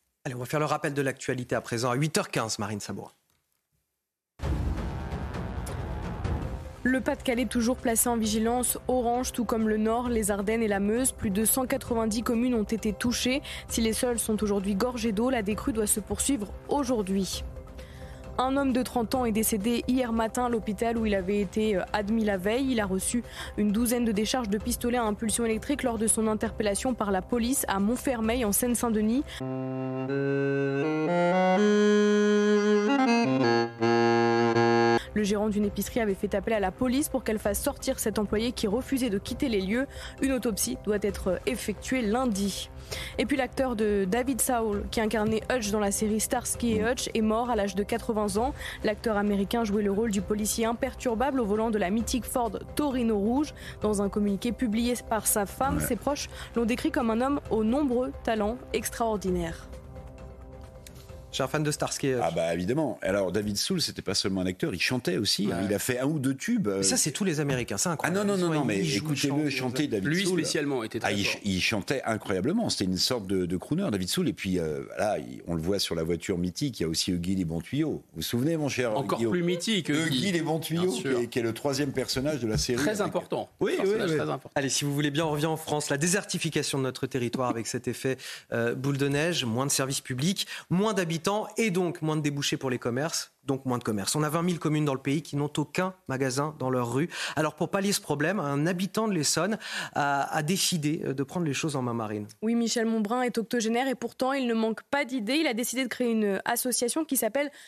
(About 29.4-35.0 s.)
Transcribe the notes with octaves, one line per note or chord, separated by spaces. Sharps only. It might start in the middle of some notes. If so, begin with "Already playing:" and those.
Already playing: C3
C#3
D#3
F3
F#3
G#3
C#4
C4
A#3
C3
C3
A#2
A#2
A#2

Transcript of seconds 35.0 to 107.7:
Le gérant d'une épicerie avait fait appel à la police pour qu'elle fasse sortir cet employé qui refusait de quitter les lieux. Une autopsie doit être effectuée lundi. Et puis l'acteur de David Saul, qui incarnait Hutch dans la série Starsky et Hutch, est mort à l'âge de 80 ans. L'acteur américain jouait le rôle du policier imperturbable au volant de la mythique Ford Torino Rouge. Dans un communiqué publié par sa femme, ses proches l'ont décrit comme un homme aux nombreux talents extraordinaires. Je suis un fan de Starsky. Ah bah évidemment. Alors David Soul, c'était pas seulement un acteur, il chantait aussi. Hein. Il a fait un ou deux tubes. Mais ça, c'est tous les Américains, c'est incroyable. Ah non, non, non, non mais écoutez-le chanter David Lui spécialement était très ah, il, chantait incroyablement. C'était une sorte de, crooner, David Soul. Et puis euh, là, on le voit sur la voiture mythique, il y a aussi Huggy les bons tuyaux. Vous vous souvenez, mon cher Encore plus mythique. Huggy les bons tuyaux, qui est, le troisième personnage de la série. Très important. Oui, oui, très important. Allez, si vous voulez bien, on revient en France. La désertification de notre territoire avec cet effet euh, boule de neige, moins de services publics, moins d'habitants et donc moins de débouchés pour les commerces, donc moins de commerces. On a 20 000 communes dans le pays qui n'ont aucun magasin dans leur rue. Alors pour pallier ce problème, un habitant de l'Essonne a, décidé euh, de prendre les choses en main marine. Oui, Michel Monbrun est octogénaire et pourtant il ne manque pas d'idées. Il a décidé de créer une association qui s'appelle